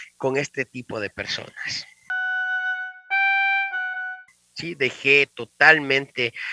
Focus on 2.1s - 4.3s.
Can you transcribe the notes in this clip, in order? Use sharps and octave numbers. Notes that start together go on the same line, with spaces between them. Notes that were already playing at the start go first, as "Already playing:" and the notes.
Already playing: F#5
G5
F#5
F#5